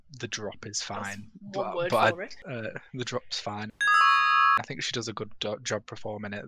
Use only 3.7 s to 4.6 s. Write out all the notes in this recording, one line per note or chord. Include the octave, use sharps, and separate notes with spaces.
G#6
D#6
E6
C#6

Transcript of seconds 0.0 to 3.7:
the drop is fine, One but, word but I- for it. uh, the drop's fine.